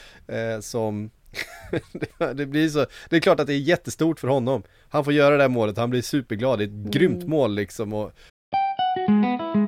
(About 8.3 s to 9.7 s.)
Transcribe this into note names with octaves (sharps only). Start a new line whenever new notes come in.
G5
F#5
F#4
G#3
B3
E4
G#3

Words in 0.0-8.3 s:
eh, som det blir så, det är klart att det är jättestort för honom. Han får göra det där målet, han blir superglad, det är ett mm. grymt mål liksom och,